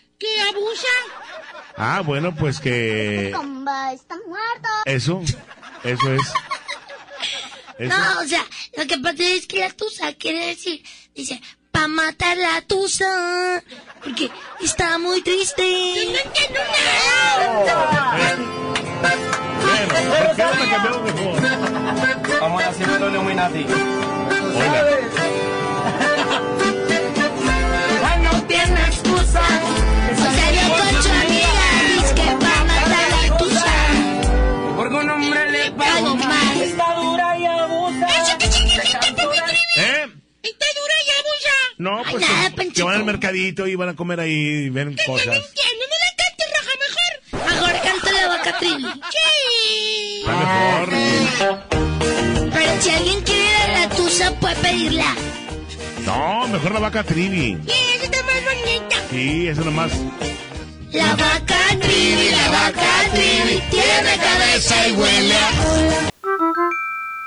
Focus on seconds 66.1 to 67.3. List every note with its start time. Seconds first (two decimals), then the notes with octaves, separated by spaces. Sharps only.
66.24 G4 E6
66.39 E4 E6
66.55 F4 G6
66.71 D7